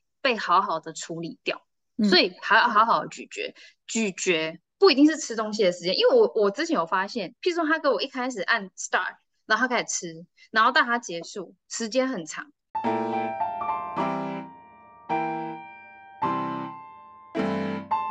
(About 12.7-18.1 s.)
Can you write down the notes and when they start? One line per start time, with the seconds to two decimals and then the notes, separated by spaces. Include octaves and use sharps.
12.75 A5
12.84 A#2 A3 E4 G5 A#5
13.13 E5 G5
13.40 F5 A5
13.61 D6
13.68 A5 C6
13.96 E3 G3 C4 E4 A#5 D6
15.09 E3 A#3 E4 G5 A#5
16.22 C3 E3 G3 C4 A5 C6
17.35 G2 E3 A3 C4 E4
17.91 A5 C6